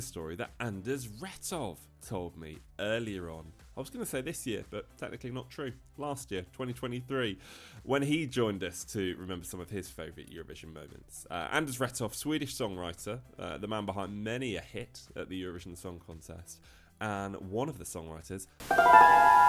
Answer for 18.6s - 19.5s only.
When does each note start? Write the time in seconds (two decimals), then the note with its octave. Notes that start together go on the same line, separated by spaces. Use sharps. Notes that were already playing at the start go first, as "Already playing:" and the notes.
18.71 G5
18.78 F5
18.86 B5
18.93 A5
19.01 G#5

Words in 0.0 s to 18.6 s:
a story that Anderz Wrethov told me earlier on. I was going to say this year, but technically not true. Last year, 2023, when he joined us to remember some of his favourite Eurovision moments. Uh, Anderz Wrethov, Swedish songwriter, uh, the man behind many a hit at the Eurovision Song Contest, and one of the songwriters